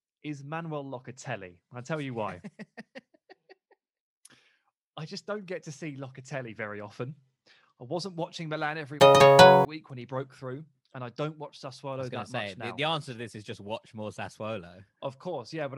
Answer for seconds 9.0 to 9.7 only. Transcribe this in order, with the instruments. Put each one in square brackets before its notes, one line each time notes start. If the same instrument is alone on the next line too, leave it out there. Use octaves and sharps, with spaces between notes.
[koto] C#3 D#5
D#5
C#3 C#5
F#3 B4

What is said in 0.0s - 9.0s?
is Manuel Locatelli. I'll tell you why. I just don't get to see Locatelli very often. I wasn't watching Milan every